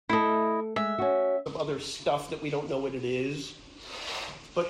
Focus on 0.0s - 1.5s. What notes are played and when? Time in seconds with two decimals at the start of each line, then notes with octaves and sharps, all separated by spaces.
0.09 A3 E4 A4 D#5
0.76 G#3 E5
0.98 C#4 F#4